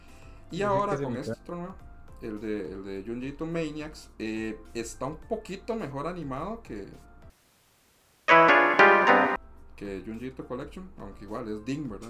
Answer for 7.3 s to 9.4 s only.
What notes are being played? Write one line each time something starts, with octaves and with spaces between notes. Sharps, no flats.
E3 E4 B4 C#5 D#5
D4 F4 G#4 C#5
G3 G#3 F4 G4
G2 B3 C4 A#5